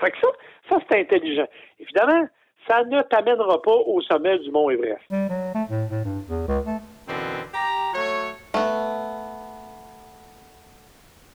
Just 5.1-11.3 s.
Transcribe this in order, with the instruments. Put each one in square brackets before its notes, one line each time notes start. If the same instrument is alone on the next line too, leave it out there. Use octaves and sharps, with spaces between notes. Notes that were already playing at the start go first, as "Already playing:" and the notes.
[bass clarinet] G3
F#3
A3
A2
A2
G2
E2
C#2
A3
[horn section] F#2 B2 D3 E3 C4
G4 A#5
F#3 A3 C#5
[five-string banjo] A3 B3